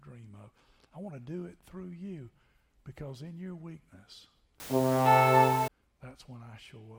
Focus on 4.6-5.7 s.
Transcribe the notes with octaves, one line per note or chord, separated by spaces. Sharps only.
C3
A4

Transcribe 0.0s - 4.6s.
dream of. I want to do it through you because in your weakness,